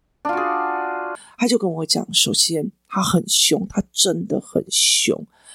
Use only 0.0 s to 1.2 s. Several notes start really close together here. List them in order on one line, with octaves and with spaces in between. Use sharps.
D4 F4 F#4 G#4